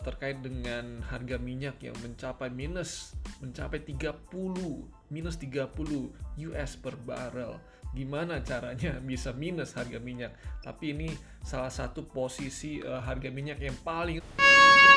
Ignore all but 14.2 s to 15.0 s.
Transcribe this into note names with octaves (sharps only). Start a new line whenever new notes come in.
C#5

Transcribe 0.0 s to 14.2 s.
terkait dengan harga minyak yang mencapai minus mencapai 30 minus 30 US per barrel. Gimana caranya bisa minus harga minyak? Tapi ini salah satu posisi uh, harga minyak yang paling